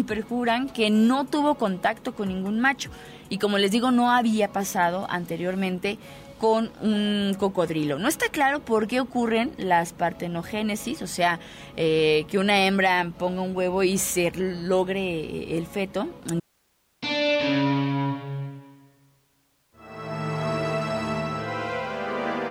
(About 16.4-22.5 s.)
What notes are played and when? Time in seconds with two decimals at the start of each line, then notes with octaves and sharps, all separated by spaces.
17.04 D4
17.41 C#3
19.72 D#2 A2 E5 E6 E7
21.23 B4 C5 F5 G5 B5
21.79 G#3 A#3 B3 E4 G4 D5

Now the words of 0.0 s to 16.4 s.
y perjuran que no tuvo contacto con ningún macho. Y como les digo, no había pasado anteriormente con un cocodrilo. No está claro por qué ocurren las partenogénesis, o sea, eh, que una hembra ponga un huevo y se logre el feto en